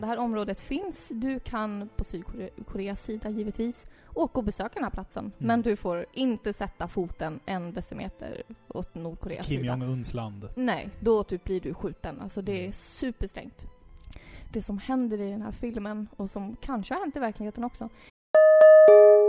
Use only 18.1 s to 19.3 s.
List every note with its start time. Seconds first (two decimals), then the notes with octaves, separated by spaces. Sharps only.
18.35 D#5
18.61 D#5
18.88 G#4